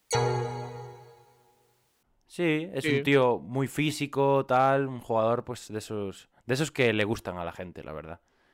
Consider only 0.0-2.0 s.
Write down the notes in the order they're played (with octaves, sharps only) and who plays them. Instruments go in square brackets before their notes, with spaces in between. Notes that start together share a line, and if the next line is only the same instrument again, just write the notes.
[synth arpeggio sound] B2 G#4 A#4 B6 C#7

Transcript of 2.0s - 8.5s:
Sí, es Sí. un tío muy físico, tal, un jugador pues de esos, de esos que le gustan a la gente, la verdad.